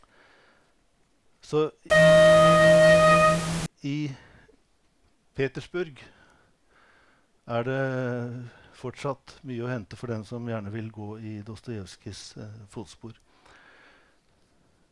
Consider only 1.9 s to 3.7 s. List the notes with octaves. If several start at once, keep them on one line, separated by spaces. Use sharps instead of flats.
E3 D#5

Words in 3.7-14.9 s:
i Petersburg er det fortsatt mye å hente for den som gjerne vil gå i Dostojevskijs eh, fotspor.